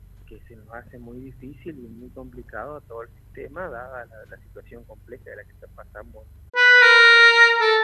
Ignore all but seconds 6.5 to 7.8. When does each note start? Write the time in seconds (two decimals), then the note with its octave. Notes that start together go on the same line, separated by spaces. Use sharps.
6.56 B4
6.82 A#4
7.61 A4